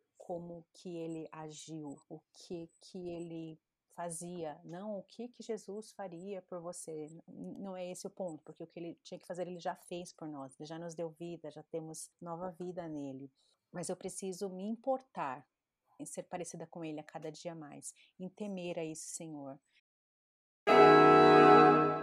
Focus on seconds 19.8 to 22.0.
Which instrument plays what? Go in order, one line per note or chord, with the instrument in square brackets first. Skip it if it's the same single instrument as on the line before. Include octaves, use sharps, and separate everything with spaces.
[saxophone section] F#2 D#3 B3 G#4 E5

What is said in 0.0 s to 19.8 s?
Como que ele agiu? O que que ele fazia? Não o que que Jesus faria por você. Não é esse o ponto, porque o que ele tinha que fazer ele já fez por nós. Ele já nos deu vida, já temos nova vida nele. Mas eu preciso me importar em ser parecida com ele a cada dia mais, em temer a esse Senhor